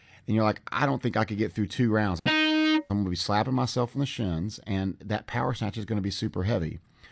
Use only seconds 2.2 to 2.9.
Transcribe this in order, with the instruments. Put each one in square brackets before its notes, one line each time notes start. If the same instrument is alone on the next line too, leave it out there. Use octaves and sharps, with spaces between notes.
[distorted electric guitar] D#4